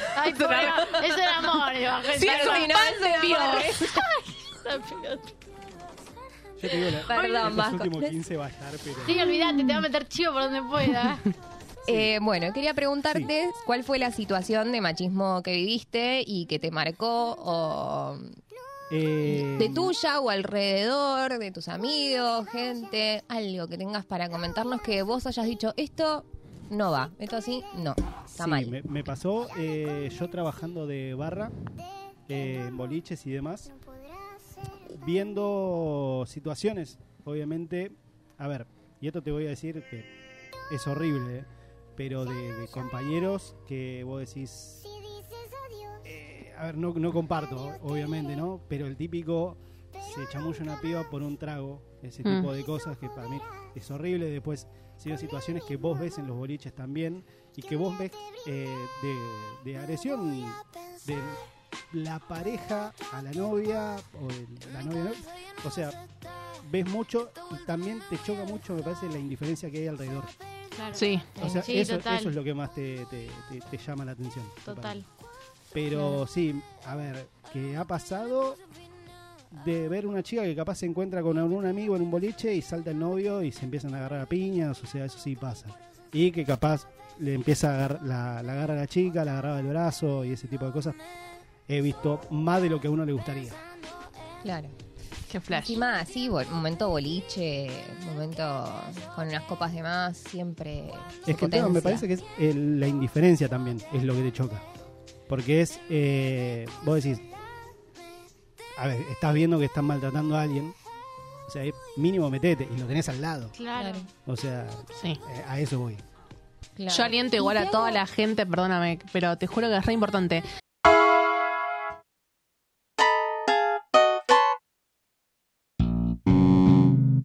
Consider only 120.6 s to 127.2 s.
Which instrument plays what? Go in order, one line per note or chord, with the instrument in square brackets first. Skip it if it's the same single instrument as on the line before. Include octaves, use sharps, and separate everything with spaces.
[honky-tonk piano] E4 G#4 E5 F5 B5 C#6
[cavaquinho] A4 D#5 A#5 B5
G#4 F5 A5
F#4 A4 D#5
B4 C#5 A5 C6
[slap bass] A#1
[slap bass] F1 A2 [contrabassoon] F#2
[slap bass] C3 D#3 G#3